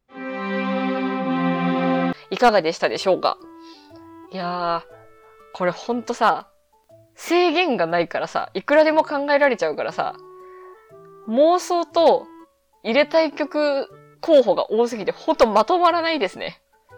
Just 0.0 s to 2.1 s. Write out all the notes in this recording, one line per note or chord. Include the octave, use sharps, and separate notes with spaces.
G3 C4 G4
F3 C4 G4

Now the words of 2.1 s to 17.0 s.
いかがでしたでしょうか？いやー、これほんとさ、制限がないからさ、いくらでも考えられちゃうからさ、妄想と入れたい曲候補が多すぎてほんとまとまらないですね。